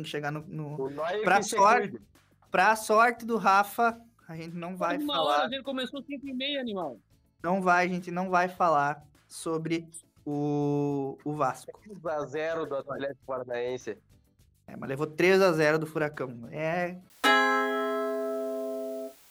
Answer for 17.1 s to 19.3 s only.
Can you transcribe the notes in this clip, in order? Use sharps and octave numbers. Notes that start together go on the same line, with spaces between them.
C4 G#4 E5